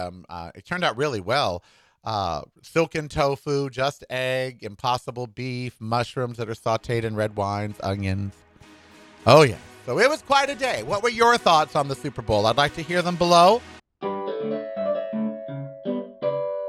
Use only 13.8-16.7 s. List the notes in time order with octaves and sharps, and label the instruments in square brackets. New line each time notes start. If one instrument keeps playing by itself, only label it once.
[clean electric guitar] G2 G4 B4
A4 C#5
D3 A3
C#5 E5
G2 E5
D5
C#5 E5
D3 A3
C#3
G3 B3
C#3 B4 D5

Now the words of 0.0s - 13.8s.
Um, uh, it turned out really well. Uh, silken tofu, just egg, impossible beef, mushrooms that are sautéed in red wines, onions. Oh yeah. So it was quite a day. What were your thoughts on the Super Bowl? I'd like to hear them below.